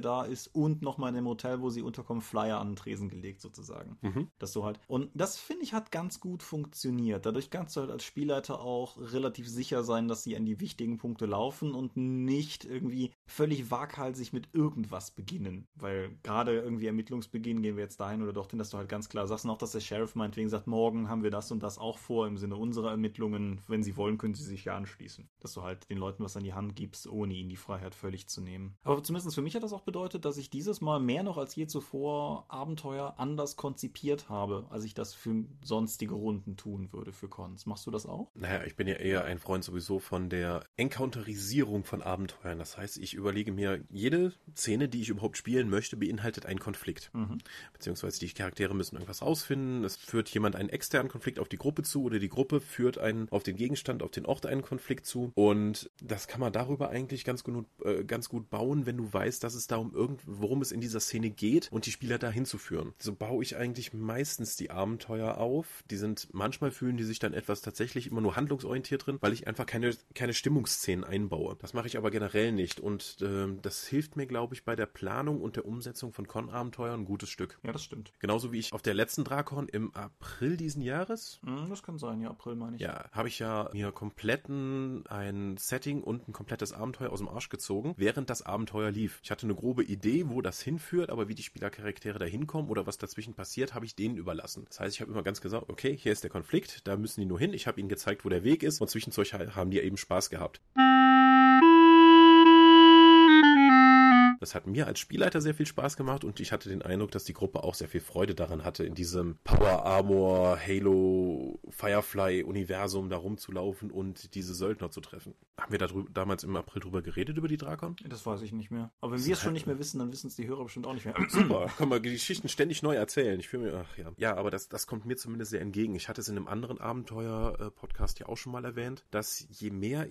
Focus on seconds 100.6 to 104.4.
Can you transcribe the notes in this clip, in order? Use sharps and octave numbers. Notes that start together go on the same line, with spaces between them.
C4
E4
E4
D#4
D4
C#4
C4
B3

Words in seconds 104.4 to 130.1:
Das hat mir mir als Spielleiter sehr viel Spaß gemacht und ich hatte den Eindruck, dass die Gruppe auch sehr viel Freude daran hatte, in diesem Power Armor, Halo, Firefly Universum da rumzulaufen und diese Söldner zu treffen. Haben wir da damals im April drüber geredet, über die Drakon? Das weiß ich nicht mehr. Aber wenn wir es schon nicht mehr wissen, dann wissen es die Hörer bestimmt auch nicht mehr. Super, kann man Geschichten ständig neu erzählen. Ich fühle mir, ach ja. Ja, aber das, das kommt mir zumindest sehr entgegen. Ich hatte es in einem anderen Abenteuer-Podcast ja auch schon mal erwähnt, dass je mehr